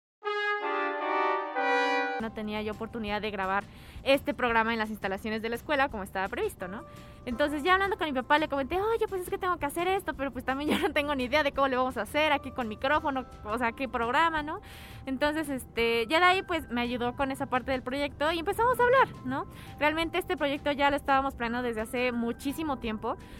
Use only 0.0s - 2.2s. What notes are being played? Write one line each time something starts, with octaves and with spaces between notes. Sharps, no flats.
G#4
D4 F4 G4 D5 A5
D#4 F#4 G4 D5 A5
C#4 D4 B4 G5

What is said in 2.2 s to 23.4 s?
no tenía yo oportunidad de grabar este programa en las instalaciones de la escuela como estaba previsto, ¿no? Entonces ya hablando con mi papá le comenté, oye, pues es que tengo que hacer esto, pero pues también yo no tengo ni idea de cómo le vamos a hacer aquí con micrófono, o sea, qué programa, ¿no? Entonces, este, ya de ahí pues me ayudó con esa parte del proyecto y empezamos a hablar, ¿no? Realmente este proyecto ya lo estábamos planeando desde hace muchísimo tiempo.